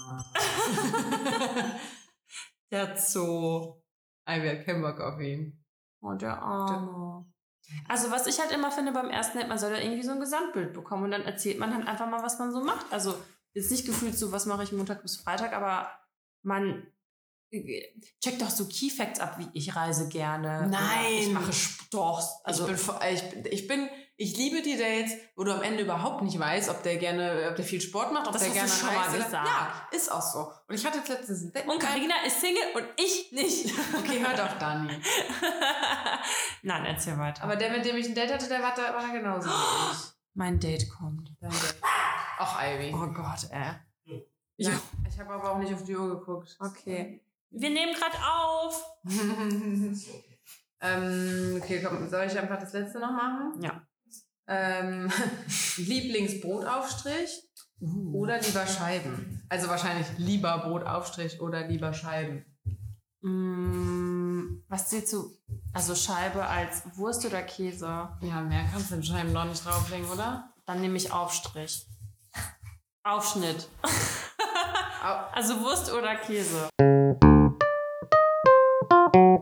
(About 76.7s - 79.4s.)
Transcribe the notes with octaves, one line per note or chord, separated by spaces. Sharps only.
C#3
D2
D5
D#5
C5
F4
F#3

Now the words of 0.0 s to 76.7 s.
Der Zoo. Ivy hat keinen Bock auf ihn. Oh, der Arme. Also, was ich halt immer finde beim ersten Date, man soll da irgendwie so ein Gesamtbild bekommen und dann erzählt man halt einfach mal, was man so macht. Also, jetzt nicht gefühlt so, was mache ich Montag bis Freitag, aber man äh, checkt doch so Key Facts ab, wie ich reise gerne. Nein. Ich mache Sport. Also ich bin, vor- ich, bin- ich bin, ich liebe die Dates, wo du am Ende überhaupt nicht weißt, ob der gerne, ob der viel Sport macht, ob Das der gerne schon mal gesagt. Ja, ist auch so. Und ich hatte jetzt letztens ein Date. und Carina ist Single und ich nicht. Okay, hör doch, Dani. Nein, erzähl weiter. Aber der, mit dem ich ein Date hatte, der war da, war da genauso mein Date kommt. Dein Date. Auch Ivy. Oh Gott, ey. Ich, ich habe aber auch nicht auf die Uhr geguckt. Okay. Wir nehmen gerade auf. ähm, okay, komm, soll ich einfach das letzte noch machen? Ja. Ähm, Lieblingsbrotaufstrich oder lieber Scheiben? Also wahrscheinlich lieber Brotaufstrich oder lieber Scheiben. Mm, was zählst du? Also Scheibe als Wurst oder Käse? Ja, mehr kannst du den Scheiben noch nicht drauflegen, oder? Dann nehme ich Aufstrich. Aufschnitt. Au Also Wurst oder Käse?